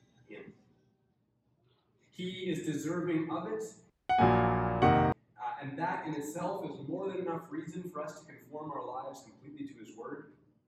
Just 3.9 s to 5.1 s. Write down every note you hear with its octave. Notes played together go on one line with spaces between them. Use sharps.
F#5
A#1 A#2 F#3 A#3 G#5
F2 C3 D#3 A#3 F#5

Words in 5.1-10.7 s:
uh, and that in itself is more than enough reason for us to conform our lives completely to His Word.